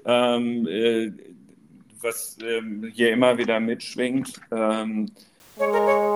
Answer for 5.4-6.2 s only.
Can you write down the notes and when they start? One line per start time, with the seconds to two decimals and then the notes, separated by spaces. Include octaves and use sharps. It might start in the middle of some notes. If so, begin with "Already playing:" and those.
5.59 G#3 C#5
5.73 A#4
5.86 C#5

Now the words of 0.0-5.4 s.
ähm, äh, was ähm, hier immer wieder mitschwingt. Ähm,